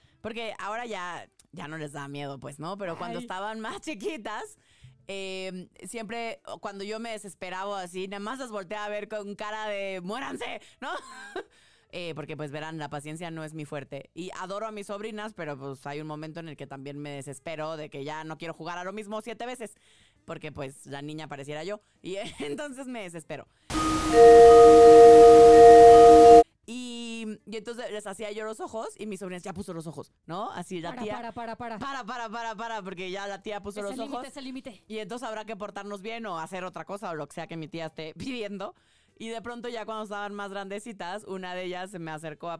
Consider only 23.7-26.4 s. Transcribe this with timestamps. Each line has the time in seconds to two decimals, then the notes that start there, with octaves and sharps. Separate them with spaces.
23.74 D#4
24.10 A#4 F5
24.45 D#4
24.81 A#4 F5
25.17 D#4
25.53 A#4 F5
25.88 D#4
26.25 A#4 F5